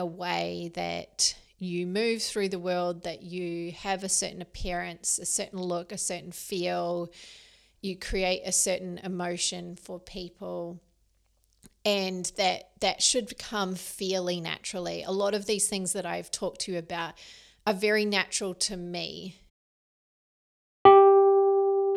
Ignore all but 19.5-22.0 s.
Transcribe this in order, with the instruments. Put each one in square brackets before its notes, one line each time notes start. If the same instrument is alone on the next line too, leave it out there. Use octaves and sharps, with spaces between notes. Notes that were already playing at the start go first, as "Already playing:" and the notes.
[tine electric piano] G4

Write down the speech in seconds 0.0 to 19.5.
a way that you move through the world, that you have a certain appearance, a certain look, a certain feel, you create a certain emotion for people and that that should come fairly naturally. A lot of these things that I've talked to you about are very natural to me